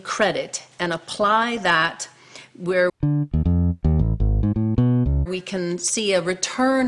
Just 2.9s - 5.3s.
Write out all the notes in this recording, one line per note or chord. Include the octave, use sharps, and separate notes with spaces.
D3
D#2
F2
D#2
A1
G#1
G#2
A2
B2
C#2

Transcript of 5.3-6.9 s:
we can see a return